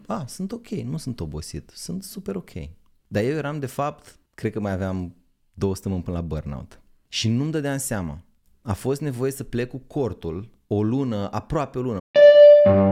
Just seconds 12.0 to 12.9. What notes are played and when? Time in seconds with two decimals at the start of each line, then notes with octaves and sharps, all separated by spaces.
12.16 D5
12.66 G2